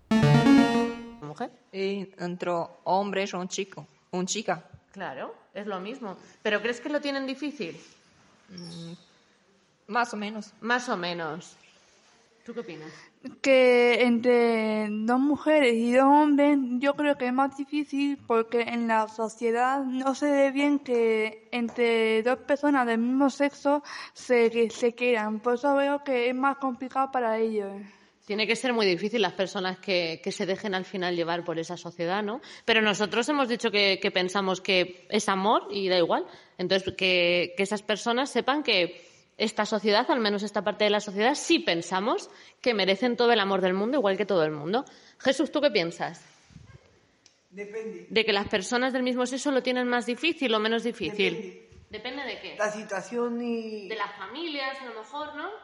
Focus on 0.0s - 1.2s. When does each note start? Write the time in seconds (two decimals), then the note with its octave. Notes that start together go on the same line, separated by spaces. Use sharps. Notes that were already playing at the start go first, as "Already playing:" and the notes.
0.11 A3
0.23 D3
0.34 A#3
0.46 C#4
0.57 A#3